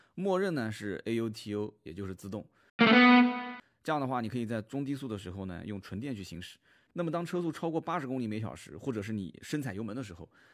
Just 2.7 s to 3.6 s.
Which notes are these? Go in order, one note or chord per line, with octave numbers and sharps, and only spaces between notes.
A#3
A3
B3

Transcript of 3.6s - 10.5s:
这样的话，你可以在中低速的时候呢用纯电去行驶。那么当车速超过八十公里每小时，或者是你深踩油门的时候，